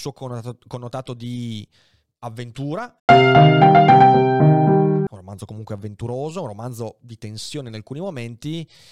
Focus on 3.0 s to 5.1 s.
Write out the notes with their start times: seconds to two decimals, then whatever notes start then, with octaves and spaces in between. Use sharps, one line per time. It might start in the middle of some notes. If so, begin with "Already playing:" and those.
3.09 C3 F5
3.35 D#3 F5
3.62 G3 G5
3.75 F5
3.88 C3 G5
4.00 G5
4.14 C3
4.40 D#3
4.67 G3